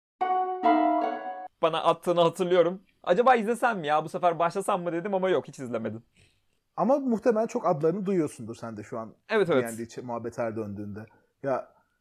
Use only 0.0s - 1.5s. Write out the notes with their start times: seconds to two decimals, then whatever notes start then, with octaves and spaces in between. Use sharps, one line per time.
0.21 F#4 F#5
0.63 D#4 E5 F5 B5
1.01 C#5 F#5